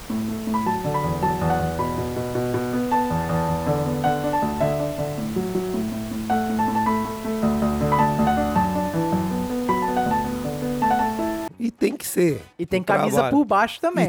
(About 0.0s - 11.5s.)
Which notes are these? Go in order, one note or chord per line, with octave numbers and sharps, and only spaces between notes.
A2
A3
A2
B5
F#3 A5
D3
B5
E2
F#3 A5
E2
F#5
E2
B2 B5
B2
B2
B2
B2
B3
B3 A5
E2
E2
E2
D3
B3
D3 F#5
D4
A5
D2
D3 E5
D4
D3
A2
F#3
F#3
A2
A2
A2
A3 F#5
A2
A5
A2
A5
A3 B5
A3
A3
D2
D2
D3
B5
D2 A5
D2
F#5
D4
F#2 A5
D4
E3
F#2
B3
B3
F#3 B5
A5
B3
F#5
D2
A5
B3
D3
B3
A3 A5
F#5
A3 A5
E4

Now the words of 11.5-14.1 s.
e tem que ser. E tem camisa trabalho. por baixo também.